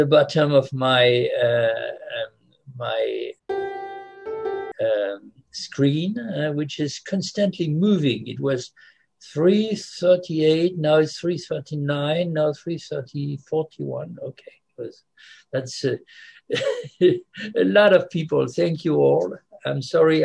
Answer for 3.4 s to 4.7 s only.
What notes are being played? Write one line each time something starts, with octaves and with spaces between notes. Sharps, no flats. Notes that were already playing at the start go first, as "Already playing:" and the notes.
G4
A4
G4